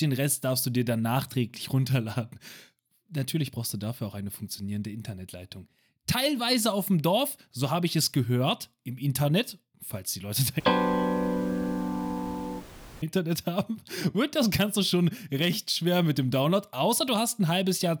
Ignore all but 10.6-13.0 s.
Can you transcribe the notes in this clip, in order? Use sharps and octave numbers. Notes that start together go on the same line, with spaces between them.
F#3 B3 D4 G4 B4 C5